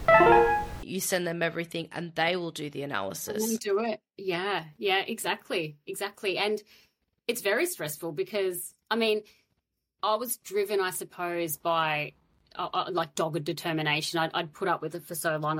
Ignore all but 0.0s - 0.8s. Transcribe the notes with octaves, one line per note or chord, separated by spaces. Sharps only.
E5
A5
F4
A#4
G#5